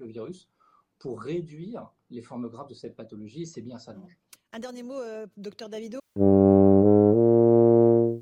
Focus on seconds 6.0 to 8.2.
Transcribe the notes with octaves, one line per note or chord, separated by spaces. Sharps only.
G2
G#2
A#2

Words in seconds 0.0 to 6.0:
le virus, pour réduire les formes graves de cette pathologie, et c'est bien ça l'enjeu. Un dernier mot, euh, docteur Davido.